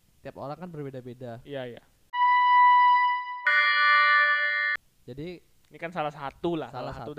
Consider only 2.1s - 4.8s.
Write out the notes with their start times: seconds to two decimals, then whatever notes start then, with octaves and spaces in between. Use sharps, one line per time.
2.14 B5
3.47 D5 F#6 A#6 C7
3.95 A6